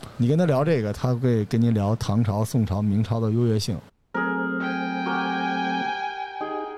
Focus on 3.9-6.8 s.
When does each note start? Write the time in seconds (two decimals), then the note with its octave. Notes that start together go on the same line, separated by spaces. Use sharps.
4.14 F#3 A3 C4 G#4 A#4
4.61 G5 G#5
5.06 F#4 G4 A#4
6.41 D#4 G4 G#4